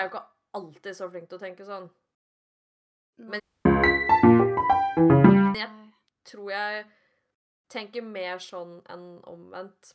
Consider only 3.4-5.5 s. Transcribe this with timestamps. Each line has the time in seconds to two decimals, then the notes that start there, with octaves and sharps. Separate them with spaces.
3.65 C#2
3.84 B6
4.09 A5
4.23 A#2
4.39 G4
4.57 B5
4.70 G5
4.97 E3
5.10 C#3
5.24 G3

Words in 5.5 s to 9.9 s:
jeg- Tror jeg tenker mer sånn enn omvendt,